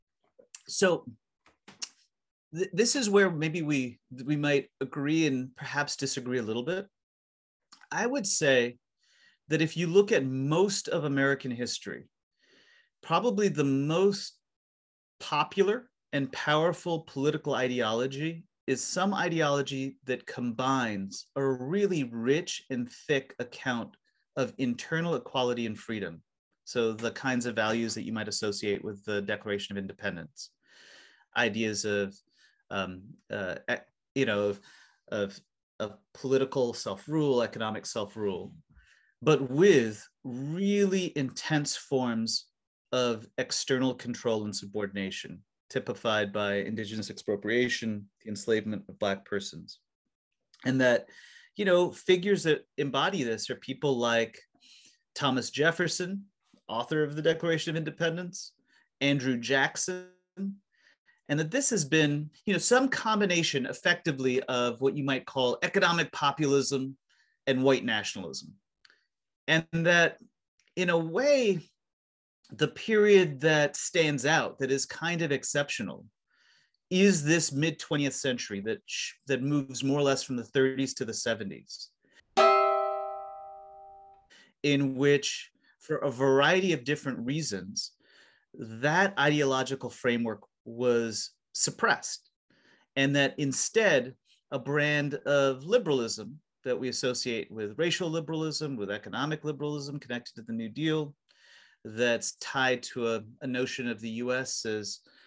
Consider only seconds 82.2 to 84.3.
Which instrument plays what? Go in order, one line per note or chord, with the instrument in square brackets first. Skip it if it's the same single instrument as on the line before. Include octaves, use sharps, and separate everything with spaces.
[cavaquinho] G4 D#5 E5 C6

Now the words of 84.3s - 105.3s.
in which, for a variety of different reasons, that ideological framework was suppressed. And that instead, a brand of liberalism that we associate with racial liberalism, with economic liberalism connected to the New Deal, that's tied to a, a notion of the US as